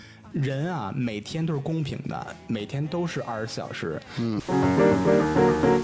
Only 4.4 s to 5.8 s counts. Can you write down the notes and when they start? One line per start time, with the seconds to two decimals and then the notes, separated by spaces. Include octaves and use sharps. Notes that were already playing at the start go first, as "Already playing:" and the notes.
4.48 C#3 F#3
4.63 F#2
4.77 D#3 G3 A#3 D4
4.91 F#2
5.05 D#3 G3 A#3 D4
5.20 D#2
5.35 D3 F#3 A#3
5.48 D#2
5.63 D3 F#3 A#3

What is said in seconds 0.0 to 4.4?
人啊每天都是公平的，每天都是二十四小时，嗯。